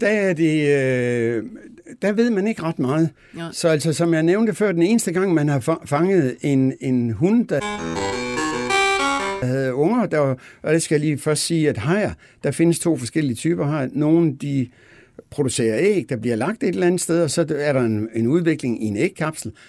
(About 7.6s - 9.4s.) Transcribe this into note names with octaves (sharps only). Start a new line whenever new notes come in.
G#3
E2
G2
B2
D#3
B2
G4
C#4
G3